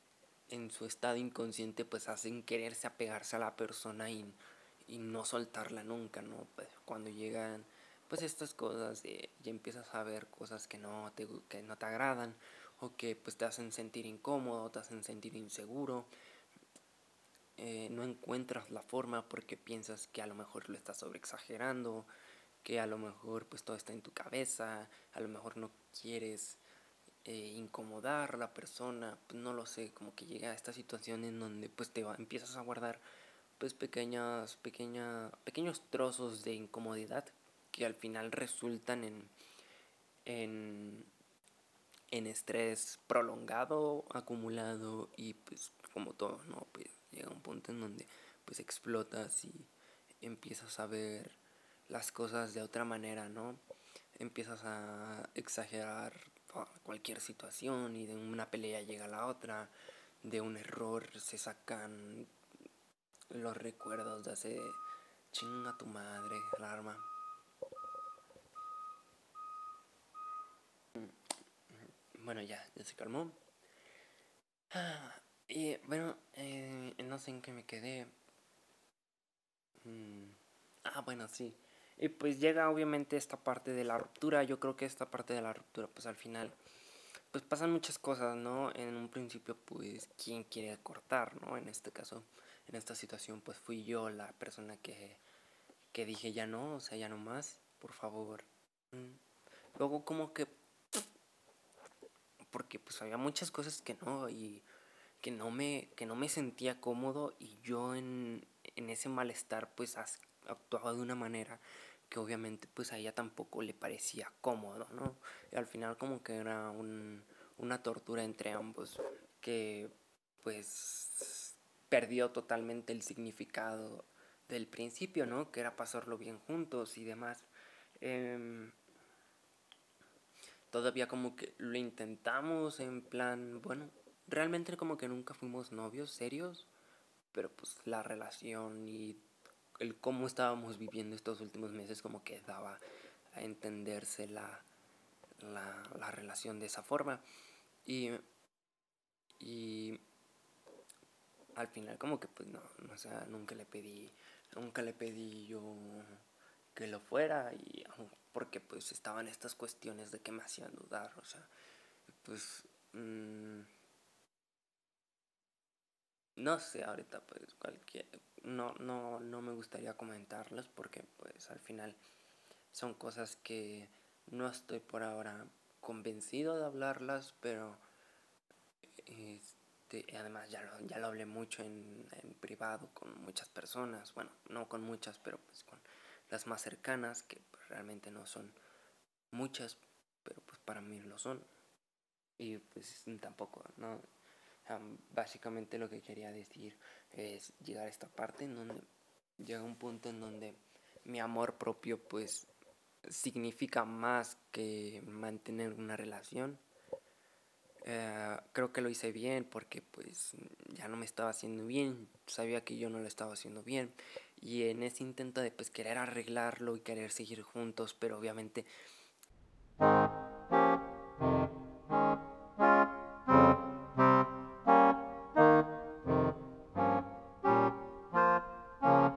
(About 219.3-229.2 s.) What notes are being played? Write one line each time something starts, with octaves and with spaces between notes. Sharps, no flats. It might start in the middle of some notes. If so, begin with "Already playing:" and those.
G#2 D#3 G#3 C4 D#4
F3 A#3 C#4 G4
F2 C3 D#3
D#3 G#3 C#4
G#3 C#4 F4
F2 C#3 G3 C4
C3 G3 C4 G4
G3 A#3 C#4
D#3 A#3 D#4
F2 C3 D#3
G2 F3 A#3 C#4
A#2 G3 C#4 G4
F3 A#3 F4 C5
C#3 F3 A#3 C#4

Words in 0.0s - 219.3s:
en su estado inconsciente pues hacen quererse apegarse a la persona y, y no soltarla nunca, ¿no? Pues cuando llegan pues estas cosas de ya empiezas a ver cosas que no te, que no te agradan o que pues te hacen sentir incómodo, te hacen sentir inseguro. Eh, no encuentras la forma porque piensas que a lo mejor lo estás sobreexagerando, que a lo mejor pues todo está en tu cabeza, a lo mejor no quieres eh, incomodar a la persona, pues no lo sé, como que llega a esta situación en donde pues te empiezas a guardar pues pequeñas, pequeña, pequeños trozos de incomodidad que al final resultan en, en, en estrés prolongado, acumulado y pues como todo, ¿no? Pues llega un punto en donde pues explotas y empiezas a ver las cosas de otra manera, ¿no? Empiezas a exagerar cualquier situación y de una pelea llega la otra, de un error se sacan los recuerdos de hace chinga tu madre, alarma. Bueno, ya, ya se calmó. Ah, y bueno, eh, no sé en qué me quedé. Mm, ah, bueno, sí. Y pues llega obviamente esta parte de la ruptura. Yo creo que esta parte de la ruptura, pues al final, pues pasan muchas cosas, ¿no? En un principio, pues, ¿quién quiere cortar, ¿no? En este caso, en esta situación, pues fui yo la persona que, que dije ya no, o sea, ya no más, por favor. Mm. Luego como que porque pues había muchas cosas que no y que no me que no me sentía cómodo y yo en, en ese malestar pues actuaba de una manera que obviamente pues a ella tampoco le parecía cómodo, ¿no? Y al final como que era un, una tortura entre ambos que pues perdió totalmente el significado del principio, ¿no? Que era pasarlo bien juntos y demás. Eh, todavía como que lo intentamos en plan, bueno, realmente como que nunca fuimos novios serios, pero pues la relación y el cómo estábamos viviendo estos últimos meses como que daba a entenderse la, la, la relación de esa forma. Y, y al final como que pues no, o sea, nunca le pedí, nunca le pedí yo que lo fuera y porque pues estaban estas cuestiones de que me hacían dudar, o sea, pues... Mm, no sé ahorita pues cualquier... No, no, no me gustaría comentarlos porque pues al final son cosas que no estoy por ahora convencido de hablarlas, pero este, además ya lo, ya lo hablé mucho en, en, privado con muchas personas, bueno, no con muchas, pero pues con las más cercanas, que realmente no son muchas, pero pues para mí lo son. Y pues tampoco, ¿no? básicamente lo que quería decir es llegar a esta parte en donde llega un punto en donde mi amor propio pues significa más que mantener una relación. Eh, creo que lo hice bien porque pues ya no me estaba haciendo bien, sabía que yo no lo estaba haciendo bien y en ese intento de pues querer arreglarlo y querer seguir juntos, pero obviamente